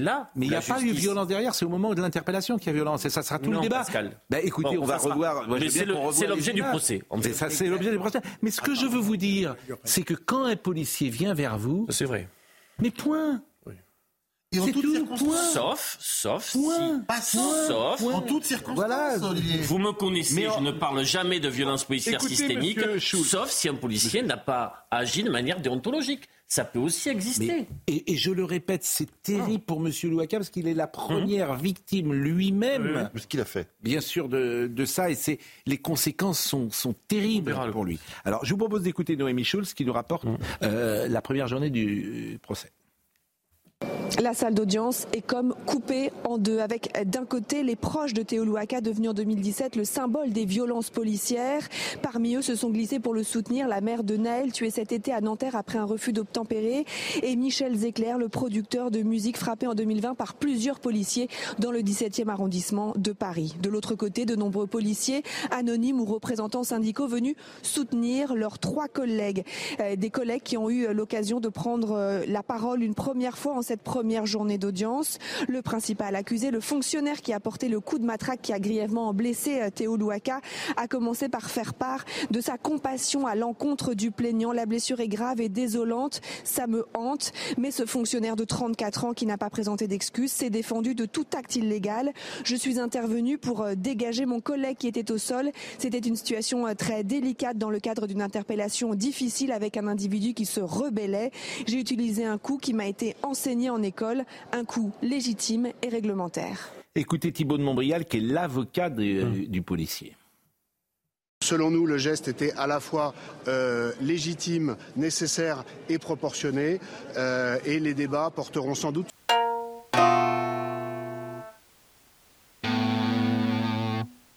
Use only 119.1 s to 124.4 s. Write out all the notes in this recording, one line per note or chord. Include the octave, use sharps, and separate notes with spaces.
A#3 A#4
B2 A3 F4 D#5
A2 B3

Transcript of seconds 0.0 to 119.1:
là. Mais il n'y a pas eu violence derrière, c'est au moment de l'interpellation qu'il y a violence. Et ça sera tout Non, le débat. Pascal. Ben, écoutez, Bon, on va sera- revoir. moi, Mais c'est l'objet du procès. Mais ça, c'est l'objet du procès. Mais ce que je veux vous dire, c'est que quand un policier vient vers vous, C'est vrai. mais point. Et en toutes tout, circonstances. point. Sauf, sauf, Point. si, Pas sauf, En toutes circonstances, Voilà. Vous me connaissez, Mais en- je ne parle jamais de violence policière Écoutez, systémique, monsieur Schulz. sauf si un policier n'a pas agi de manière déontologique. Ça peut aussi exister. Mais- et, et je le répète, c'est terrible pour M. Louaka parce qu'il est la première victime lui-même, Ce qu'il a fait. bien sûr, de, de ça. Et c'est les conséquences sont, sont terribles pour lui. Alors, je vous propose d'écouter Noémie Schulz qui nous rapporte euh, la première journée du procès. La salle d'audience est comme coupée en deux, avec d'un côté les proches de Théo Louaka, devenu en 2017 le symbole des violences policières. Parmi eux se sont glissés pour le soutenir la mère de Naël, tué cet été à Nanterre après un refus d'obtempérer, et Michel Zecler, le producteur de musique frappé en 2020 par plusieurs policiers dans le 17e arrondissement de Paris. De l'autre côté, de nombreux policiers, anonymes ou représentants syndicaux venus soutenir leurs trois collègues. Euh, des collègues qui ont eu l'occasion de prendre euh, la parole une première fois en cette première journée d'audience. Le principal accusé, le fonctionnaire qui a porté le coup de matraque qui a grièvement blessé euh, Théo Louaka, a commencé par faire part de sa compassion à l'encontre du plaignant. La blessure est grave et désolante, ça me hante, mais ce fonctionnaire de 34 ans qui n'a pas présenté d'excuses s'est défendu de tout acte illégal. Je suis intervenu pour euh, dégager mon collègue qui était au sol. C'était une situation euh, très délicate dans le cadre d'une interpellation difficile avec un individu qui se rebellait. J'ai utilisé un coup qui m'a été enseigné en école, un coup légitime et réglementaire. Écoutez Thibault de Montbrial qui est l'avocat du- du policier. Selon nous, le geste était à la fois euh, légitime, nécessaire et proportionné. euh, et les débats porteront sans doute